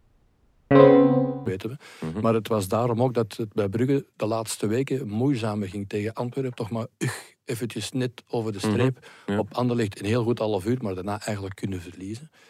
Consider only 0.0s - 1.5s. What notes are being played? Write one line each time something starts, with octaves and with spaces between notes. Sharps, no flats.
C#3 B3 C4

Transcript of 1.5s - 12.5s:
weten we. Mhm. Maar het was daarom ook dat het bij Brugge de laatste weken moeizamer ging tegen Antwerpen. Toch maar ugh, eventjes net over de streep. Op Anderlecht een heel goed half uur, maar daarna eigenlijk kunnen verliezen.